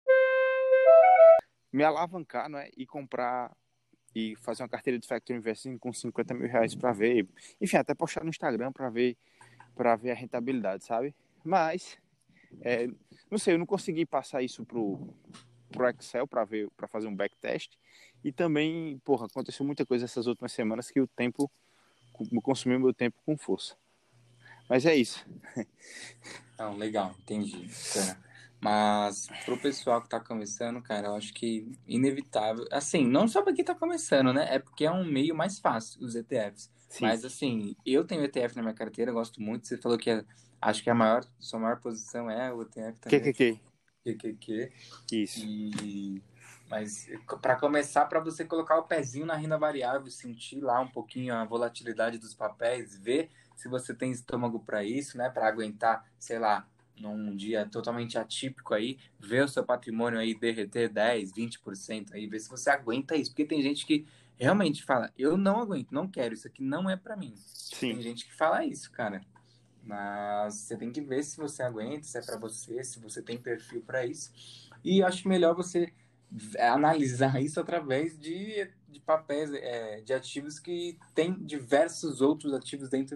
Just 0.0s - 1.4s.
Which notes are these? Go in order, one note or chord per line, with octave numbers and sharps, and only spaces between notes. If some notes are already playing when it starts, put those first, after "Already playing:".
C5
C5
E5
F#5
E5